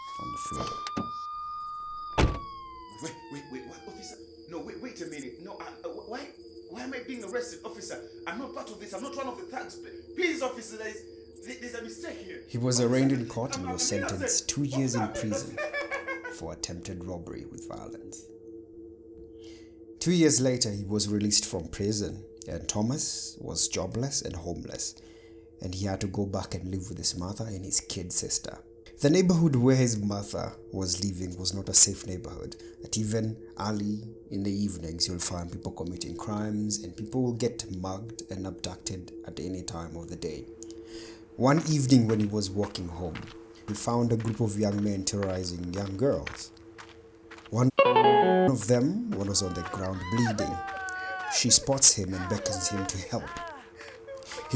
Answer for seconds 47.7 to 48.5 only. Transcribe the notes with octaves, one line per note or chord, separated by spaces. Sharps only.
C#5
B2 B4
A4
A3 G#4
F#3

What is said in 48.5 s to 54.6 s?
of them was on the ground bleeding. She spots him and beckons him to help. He